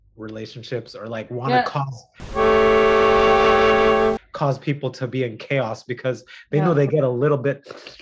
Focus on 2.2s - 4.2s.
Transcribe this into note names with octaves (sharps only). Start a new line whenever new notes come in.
A3 G4 C#5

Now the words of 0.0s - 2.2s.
relationships or like want to Yeah. cause